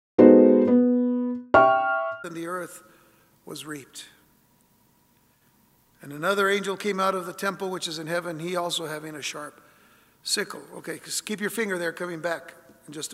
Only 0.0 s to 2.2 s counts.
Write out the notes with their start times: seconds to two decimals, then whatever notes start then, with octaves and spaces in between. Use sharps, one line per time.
0.18 G#3 B3 D#4 F#4 A4 C5
0.67 B3
1.54 E5 G5 C#6 F6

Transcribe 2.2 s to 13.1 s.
and the earth was reaped. And another angel came out of the temple which is in heaven, he also having a sharp sickle. Okay, keep your finger there, coming back in just